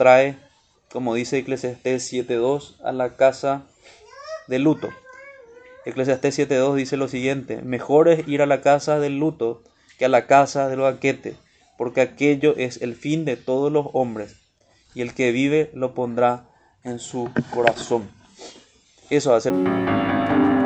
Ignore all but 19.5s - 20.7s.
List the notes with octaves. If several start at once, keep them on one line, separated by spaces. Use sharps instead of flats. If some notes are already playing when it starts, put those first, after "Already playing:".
Already playing: F#3 C#4
A1
G#1
G#1
F1 C4 D4
C4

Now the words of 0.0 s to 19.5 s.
trae, como dice Eclesiastés 7.2, a la casa de luto. Eclesiastés 7.2 dice lo siguiente, mejor es ir a la casa del luto que a la casa del banquete, porque aquello es el fin de todos los hombres, y el que vive lo pondrá en su corazón. Eso hace